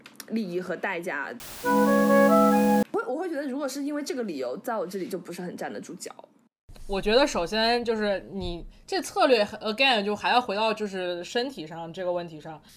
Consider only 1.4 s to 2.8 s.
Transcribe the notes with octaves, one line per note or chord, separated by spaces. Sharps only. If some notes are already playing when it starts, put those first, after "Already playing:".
E3 G#3 C#4 B4
C#5
C#5
E5
G#5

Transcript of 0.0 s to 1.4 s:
利益和代价。